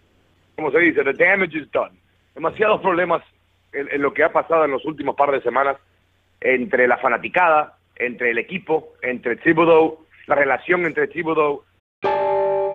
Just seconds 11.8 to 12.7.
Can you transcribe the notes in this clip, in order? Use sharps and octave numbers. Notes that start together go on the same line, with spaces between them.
G4 D5 G#5 A5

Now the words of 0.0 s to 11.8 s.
como se dice, the damage is done. Demasiados problemas en, lo que ha pasado en los últimos par de semanas entre la fanaticada, entre el equipo, entre Thibodeau, la relación entre Thibodeau